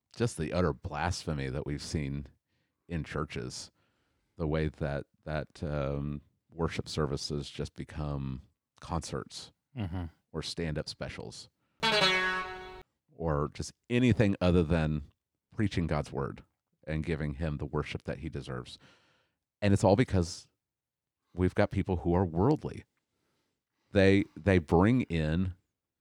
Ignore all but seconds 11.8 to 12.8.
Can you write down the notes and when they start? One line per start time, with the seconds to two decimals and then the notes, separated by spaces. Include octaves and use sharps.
11.83 A3
11.92 G#3
12.01 F#3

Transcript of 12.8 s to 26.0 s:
or just anything other than preaching God's word and giving him the worship that he deserves. And it's all because we've got people who are worldly they they bring in